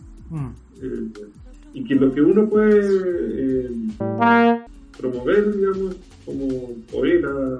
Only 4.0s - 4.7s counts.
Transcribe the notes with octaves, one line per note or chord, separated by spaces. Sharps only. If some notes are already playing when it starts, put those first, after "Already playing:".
Already playing: A2 G3
A#3